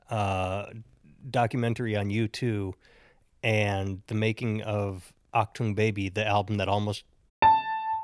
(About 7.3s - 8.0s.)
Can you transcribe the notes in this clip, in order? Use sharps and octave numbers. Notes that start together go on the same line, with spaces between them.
A5